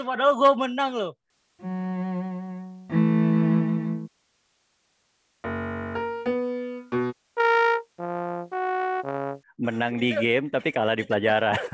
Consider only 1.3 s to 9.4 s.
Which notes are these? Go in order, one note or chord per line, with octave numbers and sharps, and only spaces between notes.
F#3
E3 A3
F#1
A#4
B3
B2
A#4
F3
F#4
C#3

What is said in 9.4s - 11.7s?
menang di game tapi kalah di pelajaran.